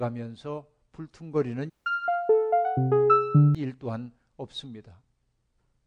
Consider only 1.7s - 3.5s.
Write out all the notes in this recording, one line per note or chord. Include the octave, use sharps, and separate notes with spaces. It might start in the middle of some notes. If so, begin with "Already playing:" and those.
F6
F5
A4
F5
F#5
C3
G#4
E6
D3